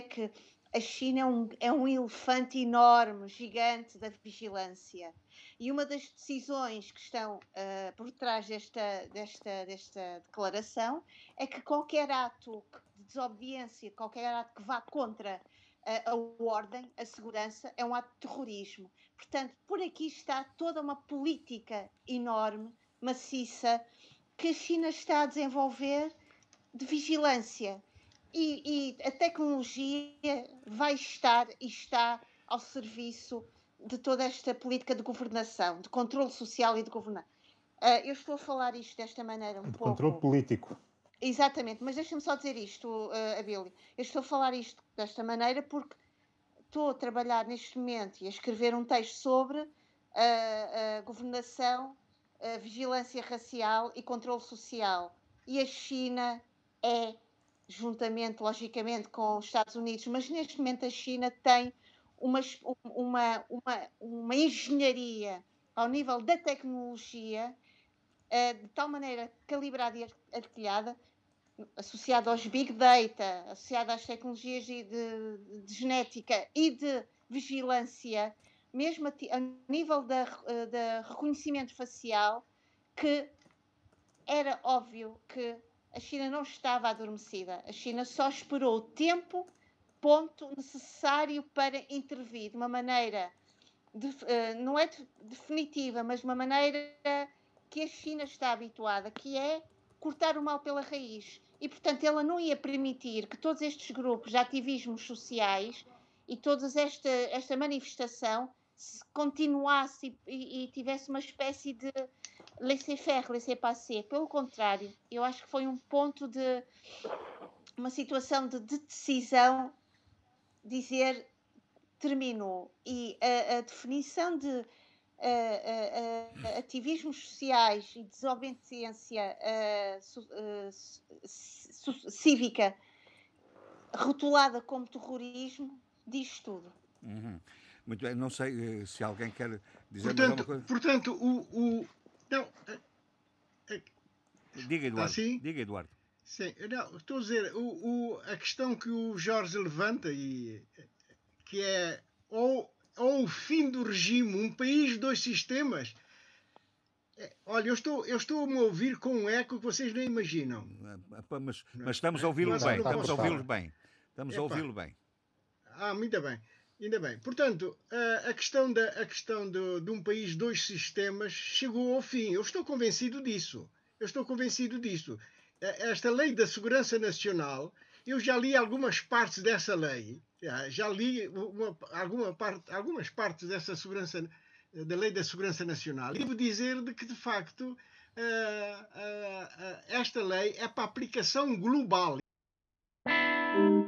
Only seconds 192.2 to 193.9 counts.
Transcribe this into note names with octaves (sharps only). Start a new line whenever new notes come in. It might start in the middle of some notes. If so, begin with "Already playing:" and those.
B3 D4 E4
G#3 D#4 G4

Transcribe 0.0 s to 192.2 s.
que a China é um, é um elefante enorme, gigante da vigilância. E uma das decisões que estão uh, por trás desta, desta, desta declaração é que qualquer ato de desobediência, qualquer ato que vá contra a, a ordem, a segurança, é um ato de terrorismo. Portanto, por aqui está toda uma política enorme, maciça, que a China está a desenvolver de vigilância e, e a tecnologia vai estar e está ao serviço de toda esta política de governação, de controle social e de governação. Uh, eu estou a falar isto desta maneira um de pouco. Controle político. Exatamente, mas deixa-me só dizer isto, uh, Abílio. Eu estou a falar isto desta maneira porque estou a trabalhar neste momento e a escrever um texto sobre uh, a governação, a vigilância racial e controle social. E a China é juntamente, logicamente, com os Estados Unidos, mas neste momento a China tem uma, uma, uma, uma engenharia ao nível da tecnologia eh, de tal maneira calibrada e artilhada, associada aos big data, associada às tecnologias de, de, de genética e de vigilância, mesmo a, a nível da, da reconhecimento facial, que era óbvio que a China não estava adormecida. A China só esperou o tempo, ponto necessário para intervir de uma maneira, de, uh, não é de, definitiva, mas de uma maneira que a China está habituada, que é cortar o mal pela raiz. E, portanto, ela não ia permitir que todos estes grupos de ativismos sociais e toda esta, esta manifestação continuasse e, e, tivesse uma espécie de laissez-faire, laissez-passer. Pelo contrário, eu acho que foi um ponto de uma situação de, de decisão dizer terminou. E a, a definição de a, a, ativismos sociais e desobediência cívica rotulada como terrorismo diz tudo. Uhum. Muito bem, não sei eh, se alguém quer dizer portanto, alguma coisa. Portanto, o. o não, é, é, Diga, Eduardo. Assim? Diga, Eduardo. Sim, não, estou a dizer, o, o, a questão que o Jorge levanta, e, que é ou, ou o fim do regime, um país, dois sistemas. É, olha, eu estou, eu estou a me ouvir com um eco que vocês nem imaginam. Mas, mas estamos a ouvi-lo bem, estamos a ouvi-lo bem. Estamos a ouvi-lo bem. Ah, muito bem. Ainda bem. Portanto, a, questão, da, a questão de, de um país, dois sistemas, chegou ao fim. Eu estou convencido disso. Eu estou convencido disso. Esta lei da segurança nacional, eu já li algumas partes dessa lei, já li uma, alguma parte, algumas partes dessa segurança, da lei da segurança nacional. E devo dizer de que, de facto, esta lei é para aplicação global,